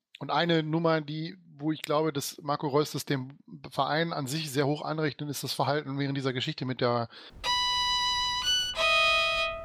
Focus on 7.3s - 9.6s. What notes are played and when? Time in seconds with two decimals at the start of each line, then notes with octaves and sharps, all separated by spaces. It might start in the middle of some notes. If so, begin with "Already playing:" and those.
7.44 B5
8.43 F#6
8.76 D#5 E5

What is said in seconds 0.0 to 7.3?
und eine Nummer, die, wo ich glaube, dass Marco Reus das dem Verein an sich sehr hoch anrechnet, ist das Verhalten während dieser Geschichte mit der,